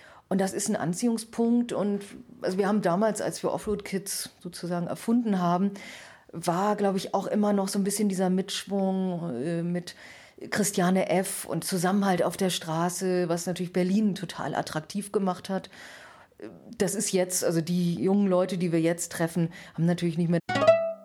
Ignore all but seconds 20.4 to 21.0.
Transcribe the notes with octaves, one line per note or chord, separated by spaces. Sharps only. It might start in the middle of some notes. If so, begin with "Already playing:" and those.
F#4
C#4
D#5
E5